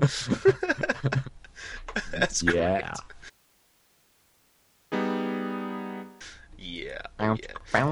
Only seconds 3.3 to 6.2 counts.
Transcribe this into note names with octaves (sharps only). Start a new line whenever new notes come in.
G3 B3 D#4 G#4